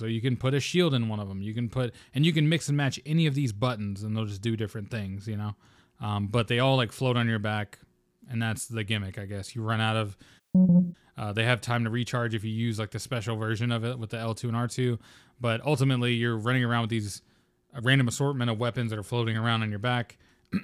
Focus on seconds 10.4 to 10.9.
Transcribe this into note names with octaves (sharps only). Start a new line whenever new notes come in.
F#3
F3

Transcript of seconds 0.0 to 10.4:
So you can put a shield in one of them. You can put, and you can mix and match any of these buttons and they'll just do different things, you know? Um, but they all like float on your back. And that's the gimmick, I guess. You run out of,